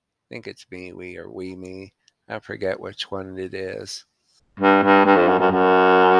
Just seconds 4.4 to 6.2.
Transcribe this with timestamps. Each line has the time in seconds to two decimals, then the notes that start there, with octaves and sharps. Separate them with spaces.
4.60 G2
4.83 G2
5.05 G2
5.16 F2
5.28 F#2
5.39 F#2
5.51 F#2